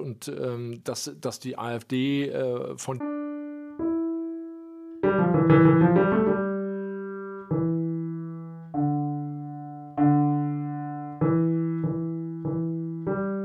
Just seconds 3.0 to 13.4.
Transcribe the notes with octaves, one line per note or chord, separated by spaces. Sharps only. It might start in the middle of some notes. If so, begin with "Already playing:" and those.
Already playing: D4
E4
G3
F3
E3
E3
E3
F3
G3
A3
G3
E3
D3
D3
E3
E3
E3
G3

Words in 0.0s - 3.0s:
und ähm, dass, dass die AfD äh, von